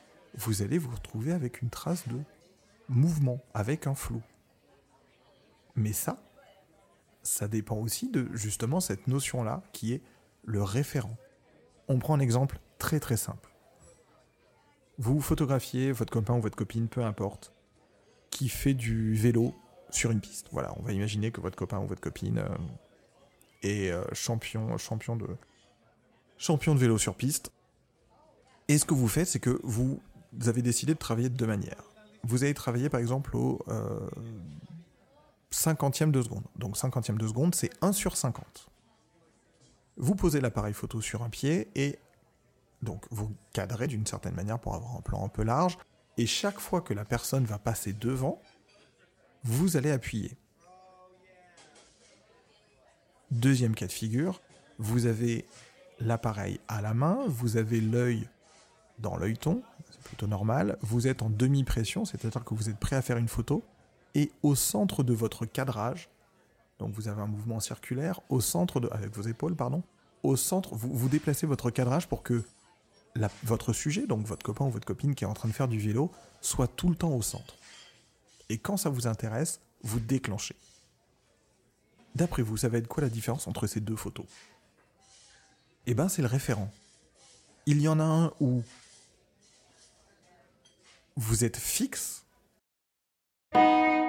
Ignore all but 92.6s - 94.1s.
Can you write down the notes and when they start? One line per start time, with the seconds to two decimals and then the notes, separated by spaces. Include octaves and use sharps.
93.55 B3 D#4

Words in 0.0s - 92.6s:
vous allez vous retrouver avec une trace de mouvement, avec un flou. Mais ça, ça dépend aussi de justement cette notion-là qui est le référent. On prend un exemple très très simple. Vous photographiez votre copain ou votre copine, peu importe, qui fait du vélo sur une piste. Voilà, on va imaginer que votre copain ou votre copine euh, est euh, champion, de vélo sur piste. Et ce que vous faites, c'est que vous avez décidé de travailler de deux manières. Vous allez travailler par exemple au euh, cinquantième de seconde. Donc cinquantième de seconde, c'est 1 sur 50. Vous posez l'appareil photo sur un pied et donc vous cadrez d'une certaine manière pour avoir un plan un peu large. Et chaque fois que la personne va passer devant, vous allez appuyer. Deuxième cas de figure, vous avez l'appareil à la main, vous avez l'œil dans l'œilleton, c'est plutôt normal, vous êtes en demi-pression, c'est-à-dire que vous êtes prêt à faire une photo, et au centre de votre cadrage, donc vous avez un mouvement circulaire, au centre de, avec vos épaules, pardon, au centre, vous, vous déplacez votre cadrage pour que votre sujet, donc votre copain ou votre copine qui est en train de faire du vélo, soit tout le temps au centre. Et quand ça vous intéresse, vous déclenchez. D'après vous, ça va être quoi la différence entre ces deux photos? Eh ben, c'est le référent. Il y en a un où vous êtes fixe